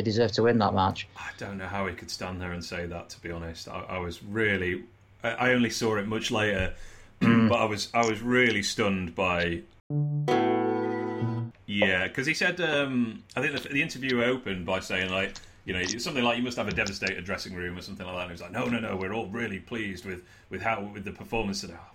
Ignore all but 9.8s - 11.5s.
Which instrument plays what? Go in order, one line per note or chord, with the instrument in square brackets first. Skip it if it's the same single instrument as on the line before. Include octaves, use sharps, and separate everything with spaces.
[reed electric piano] D3
[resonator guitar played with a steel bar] A2 B3 [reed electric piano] F#4 A4
[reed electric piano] A#2